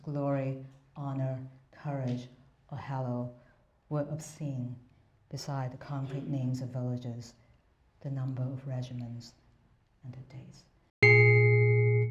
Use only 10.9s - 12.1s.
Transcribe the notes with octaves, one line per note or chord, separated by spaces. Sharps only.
A#2 G#4 C7 C#7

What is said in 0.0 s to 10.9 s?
glory, honor, courage, or hallow were obscene beside the concrete names of villages, the number of regiments, and the dates.